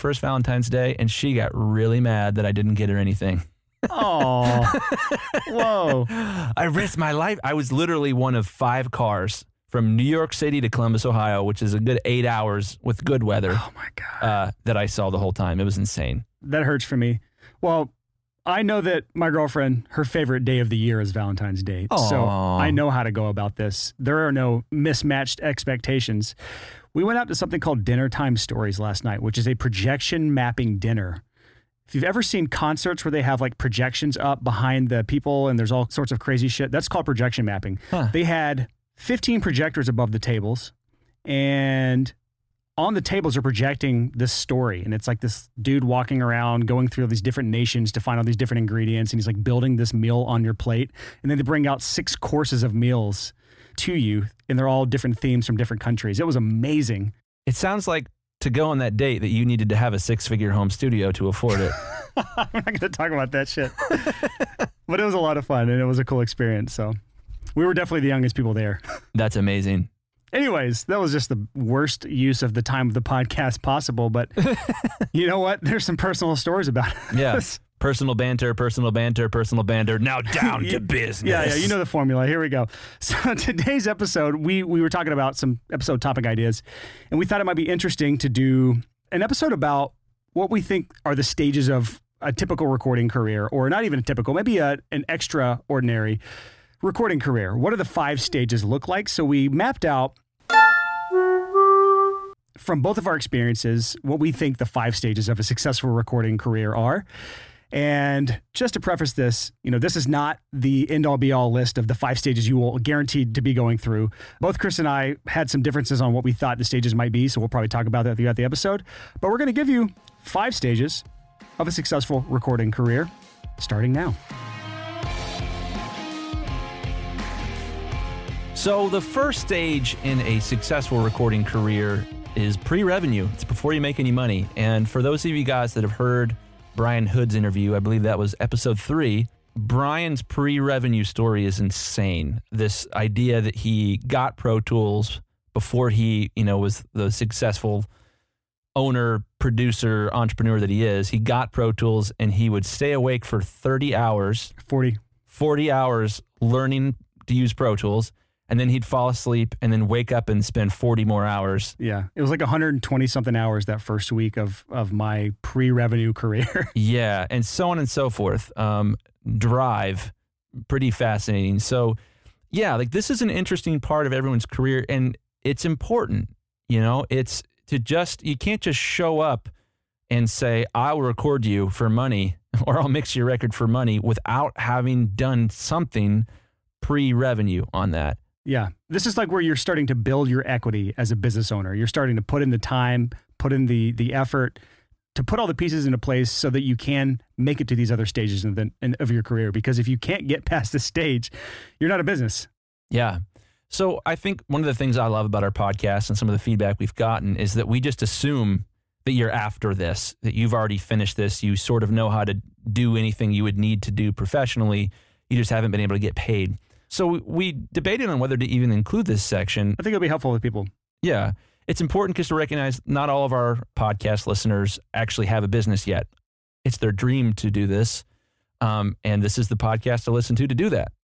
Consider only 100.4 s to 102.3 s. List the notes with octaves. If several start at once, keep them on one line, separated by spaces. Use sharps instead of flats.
F5 A5
F#4
G4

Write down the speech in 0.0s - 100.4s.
first Valentine's Day, and she got really mad that I didn't get her anything. Oh, whoa. I risked my life. I was literally one of five cars from New York City to Columbus, Ohio, which is a good eight hours with good weather. Oh my God. Uh, that I saw the whole time. It was insane. That hurts for me. Well, I know that my girlfriend, her favorite day of the year is Valentine's Day. So I know how to go about this. There are no mismatched expectations. We went out to something called Dinner Time Stories last night, which is a projection mapping dinner. If you've ever seen concerts where they have like projections up behind the people and there's all sorts of crazy shit, that's called projection mapping. Huh. They had 15 projectors above the tables and on the tables are projecting this story. And it's like this dude walking around going through all these different nations to find all these different ingredients and he's like building this meal on your plate. And then they bring out six courses of meals to you and they're all different themes from different countries. It was amazing. It sounds like to go on that date that you needed to have a six figure home studio to afford it. i'm not going to talk about that shit. But it was a lot of fun and it was a cool experience so we were definitely the youngest people there That's amazing. Anyways, that was just the worst use of the time of the podcast possible. But you know what? There's some personal stories about it. Yeah. personal banter, personal banter, personal banter. Now down to business. Yeah, yeah, you know the formula. Here we go. So today's episode, we we were talking about some episode topic ideas, and we thought it might be interesting to do an episode about what we think are the stages of a typical recording career, or not even a typical, maybe a, an extraordinary recording career. What do the five stages look like? So we mapped out